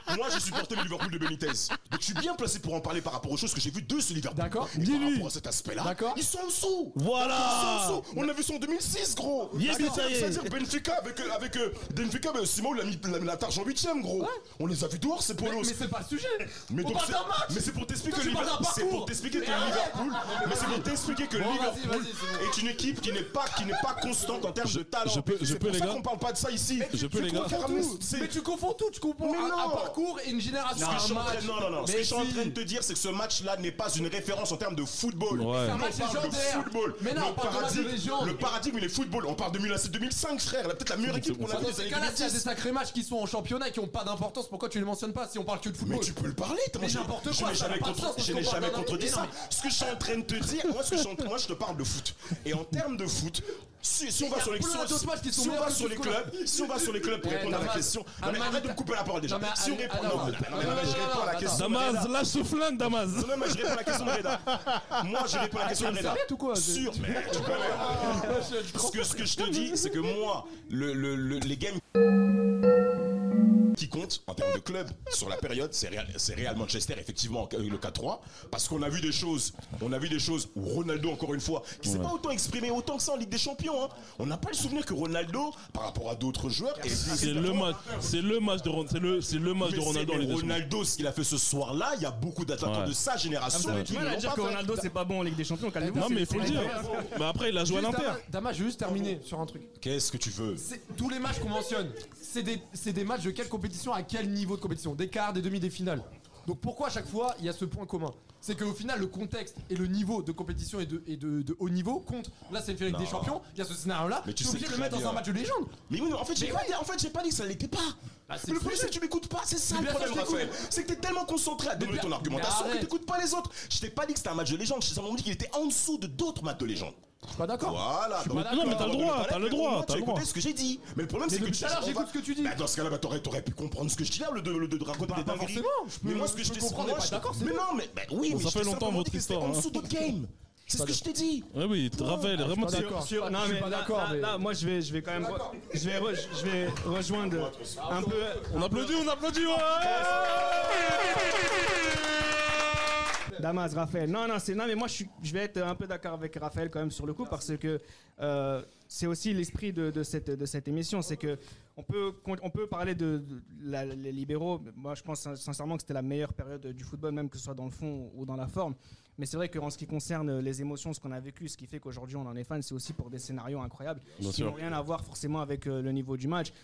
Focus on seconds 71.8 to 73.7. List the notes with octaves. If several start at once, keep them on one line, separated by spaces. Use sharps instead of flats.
G3 A#4
G3
G3 B4
G3
A3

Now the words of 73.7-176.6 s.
qui comptent en termes de club sur la période, c'est Real, Manchester, effectivement, le 4-3. Parce qu'on a vu des choses, on a vu des choses où Ronaldo, encore une fois, qui s'est pas autant exprimé autant que ça en Ligue des Champions. hein. On n'a pas le souvenir que Ronaldo par rapport à d'autres joueurs. C'est le match, c'est le match de Ron- c'est le c'est le match de Ronaldo. Ronaldo, ce qu'il a fait ce soir-là, il y a beaucoup d'attaquants Ouais. de sa génération Ah, à l'ont dire que. Ronaldo c'est pas bon en Ligue des Champions. Non, mais il faut le dire. Mais après, il a joué à l'Inter. Dama, je vais juste terminer sur un truc. Qu'est-ce que tu veux Tous les matchs qu'on mentionne, c'est des, c'est des matchs de quelle compétition à quel niveau de compétition? Des quarts, des demi, des finales. Donc pourquoi à chaque fois il y a ce point commun? C'est qu'au final le contexte et le niveau de compétition et de, et de, de haut niveau comptent. Là c'est avec Non. des champions, il y a ce scénario là, Mais tu sais obligé de le mettre dans un match de légende. Mais oui, non, en fait, j'ai Mais pas, oui. dit- en fait, j'ai pas dit que ça l'était pas. Ah, le problème, c'est que tu m'écoutes pas. C'est ça le problème. C'est que t'es tellement concentré à donner Mais ton argumentation que t'écoutes pas les autres. Je t'ai pas dit que c'était un match de légende. J'ai simplement dit qu'il était en dessous de d'autres matchs de légende. Je suis pas d'accord. Voilà. Je suis pas d'accord. Non, mais t'as le droit, t'as le droit, t'as tu as le droit. écouté ce que j'ai dit. Mais le problème, c'est que tout à l'heure, j'écoute ce que tu dis. Bah, dans ce cas-là, bah, t'aurais t'aurais pu comprendre ce que je dis là, le de, raconter Pas- des dingueries. mais moi, ce que je t'ai d'accord, Mais non, mais bah, oui, mais ça fait longtemps, votre histoire, En hein. dessous d'autres games. C'est ce que je t'ai dit. Ouais, oui, Raphaël, vraiment. d'accord. Sur- non Je suis mais pas là- d'accord, là, moi je vais je vais quand même je vais re- je vais rejoindre un peu On applaudit, on applaudit, ouais Damas, Raphaël. Non, non, c'est non, mais moi je, suis, vais être un peu d'accord avec Raphaël quand même sur le coup parce que euh, c'est aussi l'esprit de, de cette de cette émission, c'est que on peut on peut parler de, de la- les libéraux. Moi, je pense sin- sincèrement que c'était la meilleure période du football, même que ce soit dans le fond ou dans la forme. Mais c'est vrai qu'en ce qui concerne les émotions, ce qu'on a vécu, ce qui fait qu'aujourd'hui on en est fan, c'est aussi pour des scénarios incroyables Bien qui n'ont rien à voir forcément avec euh, le niveau du match.